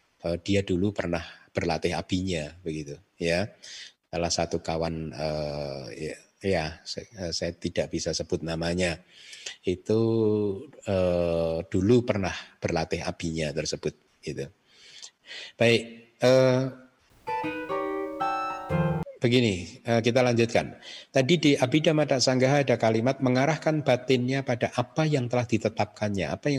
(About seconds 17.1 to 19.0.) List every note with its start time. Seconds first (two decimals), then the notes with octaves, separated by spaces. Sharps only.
17.27 B4 A5 D7
17.43 D#4 B4 D#7
17.69 G4 C#5 D5 A#5
18.20 F#4 G5 A5 E6
18.50 A#5
18.69 D#1 F2 F4 C5